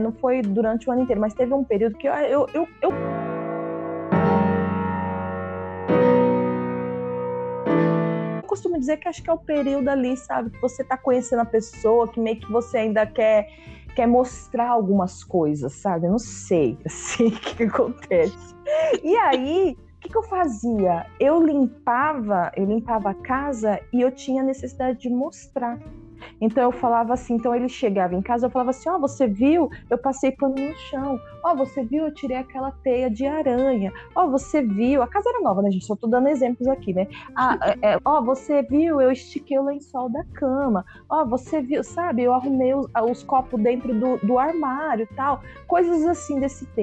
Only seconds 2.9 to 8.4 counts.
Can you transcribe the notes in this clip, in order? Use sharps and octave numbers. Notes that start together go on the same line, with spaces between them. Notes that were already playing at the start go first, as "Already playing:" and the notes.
Already playing: G2 E3 A3 C#4
F#2 D#3 G#3
B2 F#3 B3 D#4
E3 A3 D4